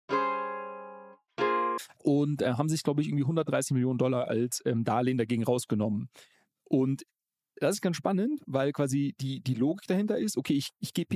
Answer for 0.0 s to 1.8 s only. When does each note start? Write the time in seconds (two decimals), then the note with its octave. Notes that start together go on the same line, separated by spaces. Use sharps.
0.09 G3 C#4 G#4 C5
1.38 A#3 F4 G#4 C5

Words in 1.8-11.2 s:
Und äh, haben sich, glaube ich, irgendwie 130 Millionen Dollar als ähm, Darlehen dagegen rausgenommen. Und das ist ganz spannend, weil quasi die, die Logik dahinter ist, okay, ich, ich, gebe,